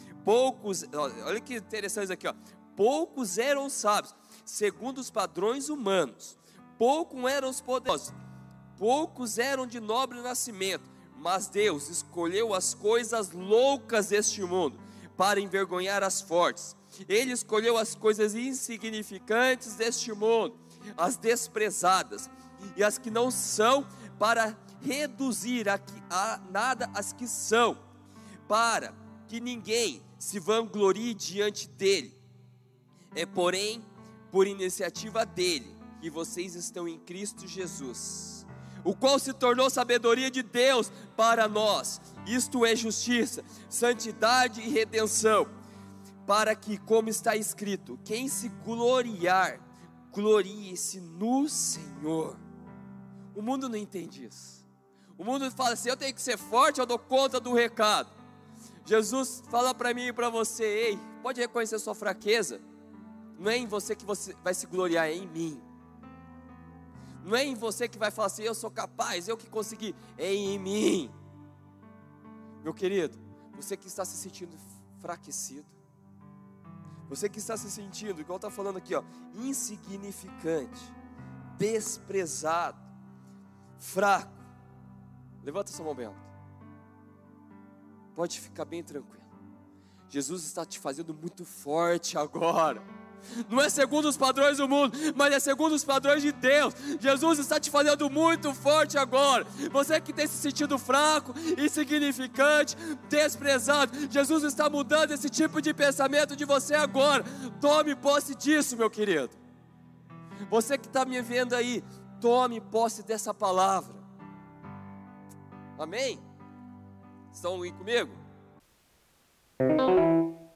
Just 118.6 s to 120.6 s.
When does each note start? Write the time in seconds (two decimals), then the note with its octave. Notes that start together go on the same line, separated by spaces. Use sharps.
119.60 C3
119.69 D#3
119.79 C4
119.88 F#3
119.97 E3